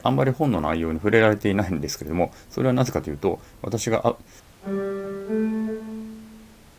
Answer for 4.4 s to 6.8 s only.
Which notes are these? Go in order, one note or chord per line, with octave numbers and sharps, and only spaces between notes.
G3
A3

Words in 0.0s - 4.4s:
あんまり本の内容に触れられていないんですけれども、それはなぜかというと、私が